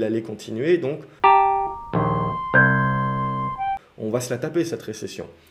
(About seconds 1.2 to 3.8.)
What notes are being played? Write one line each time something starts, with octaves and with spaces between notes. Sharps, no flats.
G4 A5 A#5 D6
A#1 D#2 C6
C2 C5 G6 G#6
G5